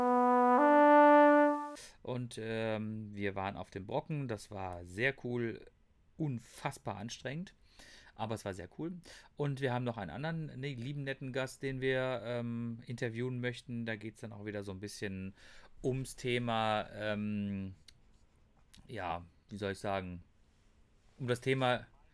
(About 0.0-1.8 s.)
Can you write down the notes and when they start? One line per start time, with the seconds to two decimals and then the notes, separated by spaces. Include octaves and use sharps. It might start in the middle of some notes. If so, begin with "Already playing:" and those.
Already playing: B3
0.58 D4